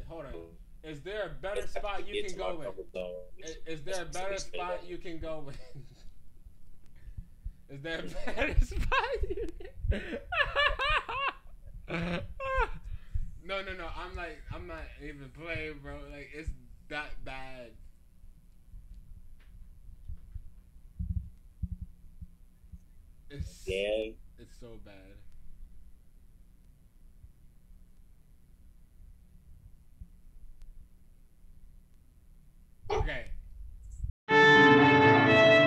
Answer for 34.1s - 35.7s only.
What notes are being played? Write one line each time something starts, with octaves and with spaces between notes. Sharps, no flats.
D3 A4
D3
C#3
B2
G2 A4
A2
G2
B2 E5
D3